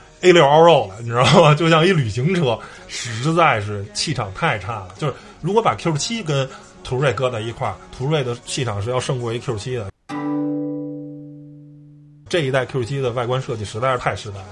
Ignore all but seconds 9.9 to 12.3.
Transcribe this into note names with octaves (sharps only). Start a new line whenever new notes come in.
D3 B3 G4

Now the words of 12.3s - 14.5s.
这一代 Q 七的外观设计实在是太失败了。